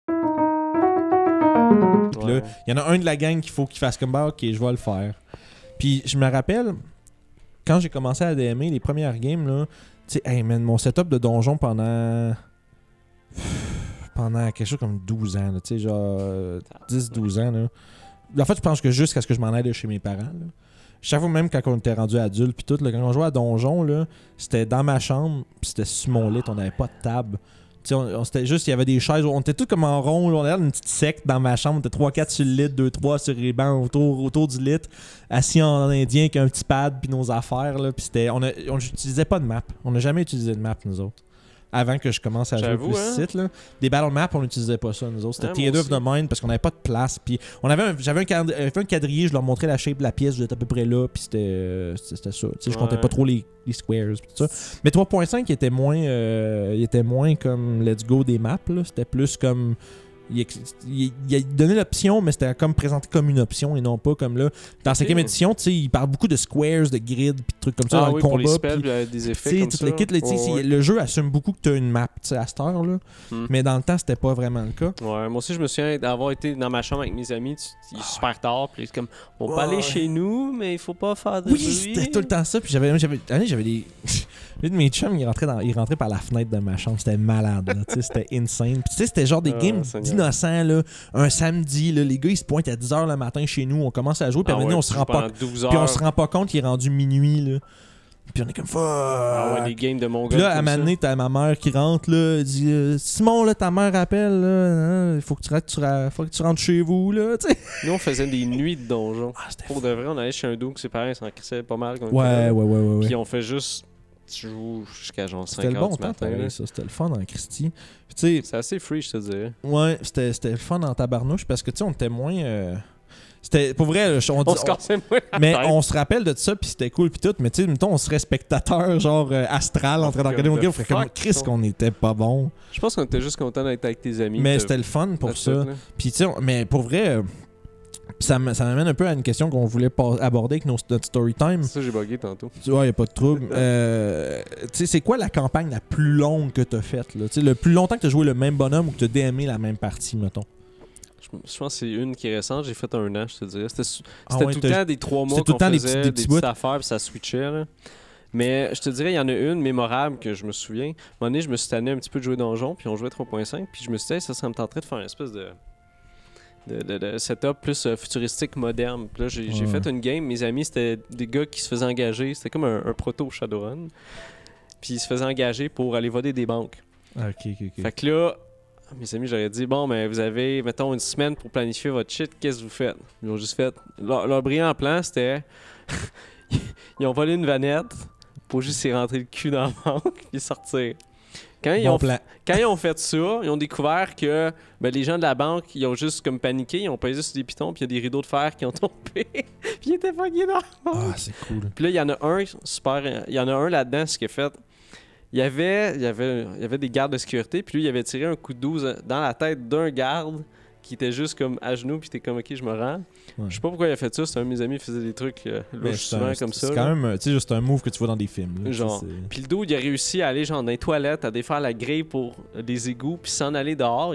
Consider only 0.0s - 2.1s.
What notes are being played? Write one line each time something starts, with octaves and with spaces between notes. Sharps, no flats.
E4
D#4
D#4
E4
F#4
E4
F#4
E4
D#4
A#3
G#3
F#3
G#3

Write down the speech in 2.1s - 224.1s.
Puis là, Ouais. il y en a un de la gang qu'il faut qu'il fasse comme bah, ok, je vais le faire. Puis je me rappelle, quand j'ai commencé à DMer, les premières games, là, tu sais, hey man, mon setup de donjon pendant. Pendant quelque chose comme 12 ans, tu sais, genre euh, 10-12 ans. Là. En fait, je pense que jusqu'à ce que je m'en aille de chez mes parents. Là. Chaque fois, même quand on était rendu adulte, puis tout, là, quand on jouait à donjon, c'était dans ma chambre, puis c'était sur mon lit, on n'avait pas de table. On, juste, il y avait des chaises, on était tous comme en rond, on avait une petite secte dans ma chambre, on était 3-4 sur le lit, 2-3 sur les bancs autour, autour du lit, assis en indien avec un petit pad puis nos affaires, là, puis c'était, on n'utilisait pas de map, on n'a jamais utilisé de map, nous autres. Avant que je commence à jouer plus hein? site, là. Des battle maps, on n'utilisait pas ça, nous autres. C'était Ah, Theater of the Mind parce qu'on n'avait pas de place. Puis on avait j'avais un, euh, fait un quadrillé, je leur montrais la shape de la pièce, j'étais à peu près là, puis c'était euh, c'était ça. Je comptais pas trop les, les squares, tout ça. Mais 3.5 il était moins, euh, il était moins comme let's go des maps, là. C'était plus comme Il, il- il a donné l'option, mais c'était comme présenté comme une option et non pas comme là. Dans la cinquième édition, tu sais, il parle beaucoup de squares, de grids, puis de trucs comme ça Ah dans oui, le pour combat. les spells, euh, des effets comme tout ça. le Ouais, jeu assume beaucoup que tu as une map tu sais, à cette heure, là. Hmm. mais dans le temps, c'était pas vraiment le cas. Ouais, moi aussi, je me souviens d'avoir été dans ma chambre avec mes amis. tu- Il est super tard. Puis comme, on peut Ouais. aller chez nous, mais il faut pas faire de Oui, c'était tout le temps ça. Puis j'avais, j'avais des. Lui de mes chums, il rentrait, dans, il rentrait par la fenêtre de ma chambre. C'était malade, c'était insane. Puis tu sais, c'était genre des Ah, games d'innocents, là. Un samedi, là. Les gars, ils se pointent à 10h le matin chez nous. On commence à jouer. Puis à Ah un ouais, on se rend pas. pendant 12 Puis on se rend pas compte qu'il est rendu minuit, là. Puis on est comme fuck. Ah ouais, des games de mon Puis là, à un moment donné, t'as ma mère qui rentre, là, elle dit euh, Simon, là, ta mère appelle, là, il faut que tu, rentres- tu ra- faut que tu rentres chez vous, là, tu sais. Nous, on faisait des nuits de donjon. Ah, Pour de vrai, on allait chez un doux que ses parents s'en crissaient pas mal. Ouais, ouais, ouais, ouais. ouais. Puis on fait juste. Tu joues jusqu'à genre 5 C'était le bon du temps, pareil, ça. C'était le fun en Christie. C'est assez free, je te dirais. ouais, c'était le fun en tabarnouche parce que, tu sais, on était moins. euh, C'était, pour vrai, on, On se cassait moins. la mais tête. on se rappelle de ça, puis c'était cool, puis tout. Mais tu sais, mettons, on serait spectateur, genre euh, astral, en train de regarder mon gars. On ferait comme Chris qu'on était pas bon. Je pense qu'on était juste content d'être avec tes amis. Mais c'était le fun pour ça. Puis, tu sais, mais pour vrai, euh, ça m'amène un peu à une question qu'on voulait aborder avec notre story time. Ça, j'ai bugué tantôt. Tu vois, y a pas de trouble. Euh, tu sais, c'est quoi la campagne la plus longue que faite, là? Tu sais, le plus longtemps que t'as joué le même bonhomme ou que t'as DMé la même partie, mettons? Je, pense que c'est une qui est récente. J'ai fait un an, je te dirais. C'était Ah ouais, tout le temps des trois mois c'était tout le qu'on temps des faisait petits- des petits petites affaires puis ça switchait. là. Mais je te dirais, il y en a une mémorable que je me souviens. À un moment donné, je me suis tanné un petit peu de jouer Donjon, puis on jouait 3.5, puis je me suis dit, ça, ça me tenterait de faire une espèce de, de, de- de setup plus euh, futuristique, moderne. Puis là, j'ai Ouais. fait une game. Mes amis, c'était des gars qui se faisaient engager. C'était comme un, un proto Shadowrun. Puis ils se faisaient engager pour aller voler des banques. Ah, ok, ok, ok. Fait que là, mes amis, j'aurais dit bon, mais vous avez, mettons, une semaine pour planifier votre shit, qu'est-ce que vous faites? Ils ont juste fait. Leur, leur brillant plan, c'était. ils ont volé une vanette pour juste y rentrer le cul dans la banque et sortir. Quand ils, ont, plan. quand ils ont fait ça, ils ont découvert que ben, les gens de la banque, ils ont juste comme paniqué, ils ont pesé sur des pitons, puis il y a des rideaux de fer qui ont tombé, puis ils étaient fuckés dans. Ah, c'est cool. Puis là, il y en a un, super. Il y en a un là-dedans, ce qu'il a fait. Il y, avait, il, y avait, il y avait des gardes de sécurité, puis lui, il avait tiré un coup de 12 dans la tête d'un garde qui était juste comme à genoux, puis t'es comme, ok, je me rends. Ouais. Je sais pas pourquoi il a fait ça, c'est un de mes amis qui faisait des trucs euh, Mais louches souvent un- comme ça. C'est quand même, tu sais, juste un move que tu vois dans des films. là. Genre. Puis le dos, il a réussi à aller genre dans les toilettes, à défaire la grille pour des égouts, puis s'en aller dehors.